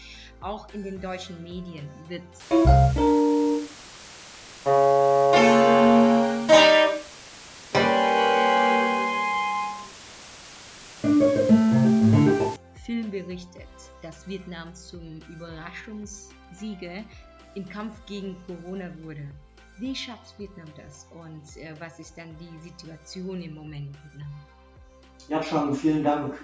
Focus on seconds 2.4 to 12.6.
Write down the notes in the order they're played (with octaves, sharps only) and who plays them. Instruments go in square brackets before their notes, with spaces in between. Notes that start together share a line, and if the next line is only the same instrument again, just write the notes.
[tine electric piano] E4 F4 C#5
C2 F5
D4 A#4
[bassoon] C#3
[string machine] A#3 G5 F#6 [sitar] F4 A4
[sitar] G3 D#4
[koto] G3 [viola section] A#3 C#4 B4 [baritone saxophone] G4 [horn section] G#5 C6
[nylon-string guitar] D4
C#5
C5
A3
C3
G4
A2
D3
G4
A5